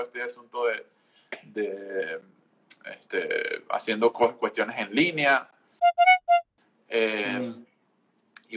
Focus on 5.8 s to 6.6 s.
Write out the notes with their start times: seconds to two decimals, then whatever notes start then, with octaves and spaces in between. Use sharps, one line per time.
5.82 F5
5.98 F5
6.06 F#5
6.29 F5